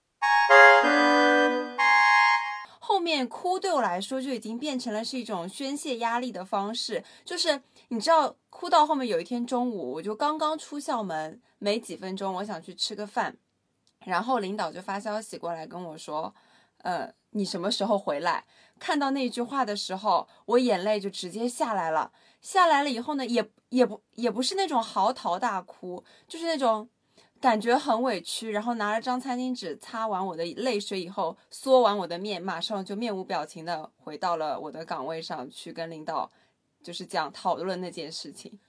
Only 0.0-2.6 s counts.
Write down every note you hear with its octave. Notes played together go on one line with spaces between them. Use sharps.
G#5 A#5 C#6
G#4 C#5 F5 A#5 C6
B3 D4 B4 G6
G#5 A#5 C6 C#6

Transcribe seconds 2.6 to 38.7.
后面哭对我来说就已经变成了是一种宣泄压力的方式。就是你知道，哭到后面有一天中午，我就刚刚出校门没几分钟，我想去吃个饭，然后领导就发消息过来跟我说：“呃，你什么时候回来？”看到那句话的时候，我眼泪就直接下来了。下来了以后呢，也也不也不是那种嚎啕大哭，就是那种感觉很委屈，然后拿了张餐巾纸擦完我的泪水以后，缩完我的面，马上就面无表情的回到了我的岗位上去跟领导就是讲讨论那件事情。